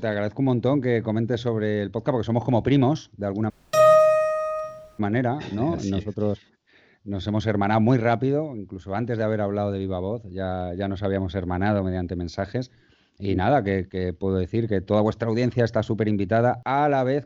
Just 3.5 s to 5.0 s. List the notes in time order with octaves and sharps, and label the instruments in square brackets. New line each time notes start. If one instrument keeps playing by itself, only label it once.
[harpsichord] D#5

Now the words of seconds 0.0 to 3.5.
Te agradezco un montón que comentes sobre el podcast porque somos como primos, de alguna